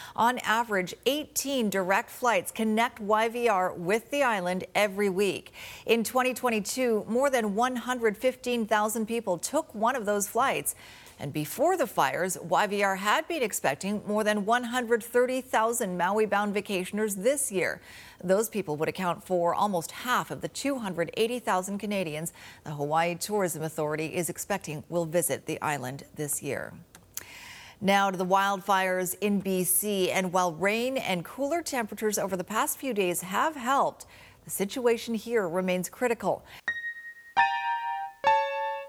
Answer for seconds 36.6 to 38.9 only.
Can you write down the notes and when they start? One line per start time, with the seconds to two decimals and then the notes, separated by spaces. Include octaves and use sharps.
36.68 A#6
37.37 G5 A#5 A6 D#7
38.24 C#5 A5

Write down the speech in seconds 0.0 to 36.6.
On average, 18 direct flights connect YVR with the island every week. In 2022, more than 115,000 people took one of those flights. And before the fires, YVR had been expecting more than 130,000 Maui bound vacationers this year. Those people would account for almost half of the 280,000 Canadians the Hawaii Tourism Authority is expecting will visit the island this year. Now to the wildfires in BC. And while rain and cooler temperatures over the past few days have helped, the situation here remains critical.